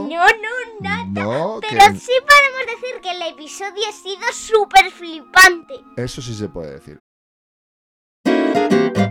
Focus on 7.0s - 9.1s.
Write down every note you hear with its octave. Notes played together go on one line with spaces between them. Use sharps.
A3 A#3 C#4 D#4 E4 F#4
D4 G#4 A#4 F5
E3 A#3 C4 F#4 G4
G#2 G3 C5 F5